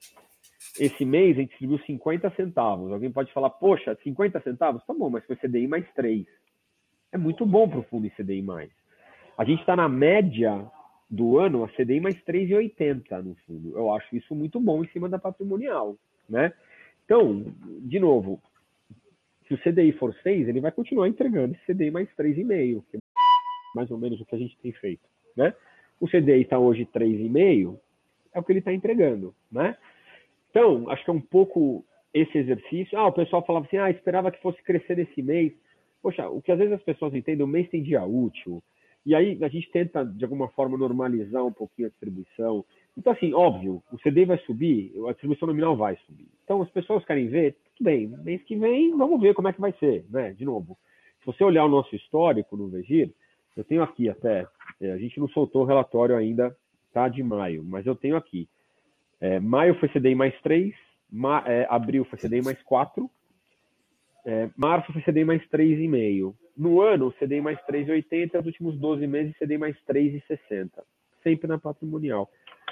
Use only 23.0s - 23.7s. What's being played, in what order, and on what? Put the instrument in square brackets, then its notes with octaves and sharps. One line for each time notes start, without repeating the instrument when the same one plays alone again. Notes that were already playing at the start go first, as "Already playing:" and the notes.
[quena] B5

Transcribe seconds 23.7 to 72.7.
mais ou menos o que a gente tem feito, né? O CDI está hoje 3,5, é o que ele está entregando, né? Então, acho que é um pouco esse exercício. Ah, o pessoal falava assim, ah, esperava que fosse crescer esse mês. Poxa, o que às vezes as pessoas entendem, o mês tem dia útil, e aí a gente tenta, de alguma forma, normalizar um pouquinho a distribuição. Então, assim, óbvio, o CD vai subir, a distribuição nominal vai subir. Então, as pessoas querem ver, bem, mês que vem, vamos ver como é que vai ser, né? De novo, se você olhar o nosso histórico no Vegir, eu tenho aqui até, é, a gente não soltou o relatório ainda, tá, de maio, mas eu tenho aqui. É, maio foi CDI mais 3, ma, é, abril foi CDI mais 4, é, março foi CDI mais 3,5. No ano, CDI mais 3,80. Nos últimos 12 meses, CDI mais 3,60. Sempre na patrimonial.